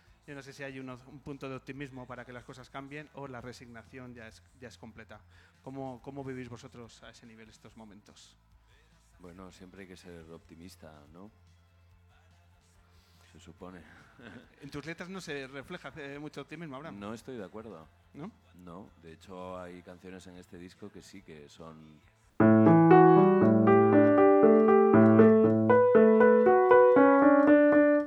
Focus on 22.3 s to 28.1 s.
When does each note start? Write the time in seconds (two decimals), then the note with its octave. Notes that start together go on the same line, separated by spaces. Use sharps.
22.40 A2
22.66 E3
22.91 F#4
23.16 G3
23.41 A2
23.67 G4
23.93 D4
24.18 G4
24.43 A3
24.68 G4
24.93 A2
25.19 A3
25.44 A2
25.70 B4
25.95 A3
26.20 B4
26.46 F#4
26.71 B4
26.96 C#4
27.22 D4
27.47 D4
27.72 D4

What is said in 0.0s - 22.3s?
Yo no sé si hay uno- un punto de optimismo para que las cosas cambien o la resignación ya es, ya es completa. ¿Cómo, ¿Cómo vivís vosotros a ese nivel estos momentos? Bueno, siempre hay que ser optimista, ¿no? Se supone. En tus letras no se refleja eh, mucho optimismo, Abraham, No estoy de acuerdo. ¿no? No, de hecho hay canciones en este disco que sí que son